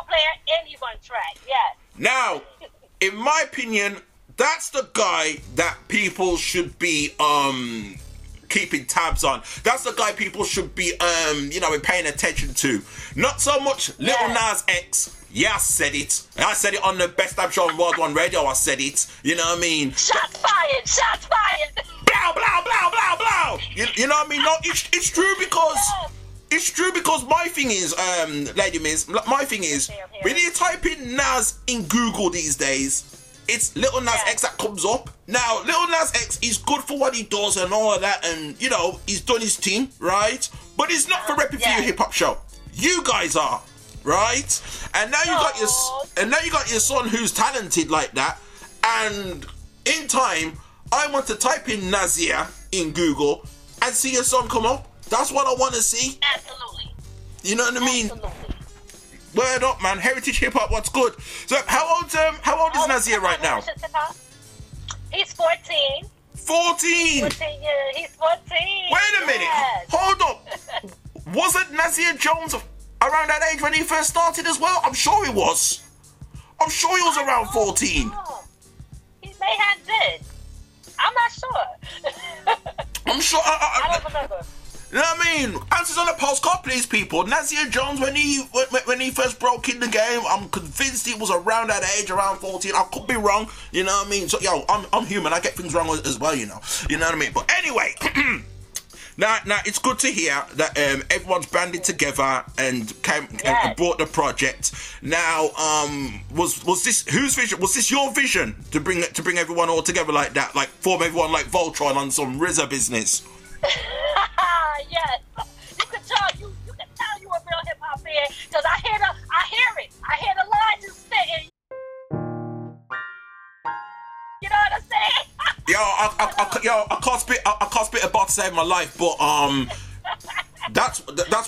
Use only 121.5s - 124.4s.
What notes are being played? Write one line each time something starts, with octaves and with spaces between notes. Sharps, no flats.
C5
A#2 D#3
C6 D6 F6 G6 A6 A#6
G#5 A#5 C6 F6 G6 G#6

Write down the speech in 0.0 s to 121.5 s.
player and he run track. Yes. Now, in my opinion, that's the guy that people should be um keeping tabs on. That's the guy people should be um you know paying attention to. Not so much Little Nas X. Yeah, I said it. I said it on the best damn show on Wild1 Radio. I said it. You know what I mean? Shots fired! Shots fired! Blow, blow, blow, blow, blow. You, you know what I mean? No, it's it's true because it's true because my thing is, um, Ladi Miz, my thing is, when you type in Nas in Google these days, it's Little Nas X that comes up. Now, Little Nas X is good for what he does and all of that, and you know, he's done his thing, right? But it's not for repping for your hip hop show. You guys are, right? And now you got your and now you got your son who's talented like that, and in time, I want to type in Nasir in Google and see your son come up. That's what I want to see. Absolutely. You know what I mean? Word up, man. Heritage hip hop. What's good? So, how old um how old is Nasir right now? He's 14. 14. 14 yeah, he's 14. Wait a minute. Yes. Hold up. Wasn't Nasir Jones around that age when he first started as well? I'm sure he was. I'm sure he was around 14. He may have been. I'm not sure. I'm sure. I, I, I don't remember. You know what I mean? Answers on the postcard, please, people. Nasir Jones, when he when, when he first broke in the game, I'm convinced he was around that age, around 14. I could be wrong. You know what I mean? So, yo, I'm, I'm human. I get things wrong as well, you know. You know what I mean? But anyway, now, now it's good to hear that um, everyone's banded together and came and- and brought the project. Now, um, was was this whose vision? Was this your vision to bring to bring everyone all together like that, like form everyone like Voltron on some RZA business? yes. You can tell you you can tell you a real hip hop fan because I hear the I hear it. I hear the lines just spitting.